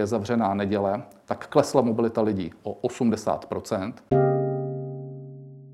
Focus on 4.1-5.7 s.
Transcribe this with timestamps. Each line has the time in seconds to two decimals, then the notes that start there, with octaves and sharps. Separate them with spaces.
4.11 C#3 A#3 C4 G4 D#5 F5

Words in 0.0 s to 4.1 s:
je zavřená neděle, tak klesla mobilita lidí o 80%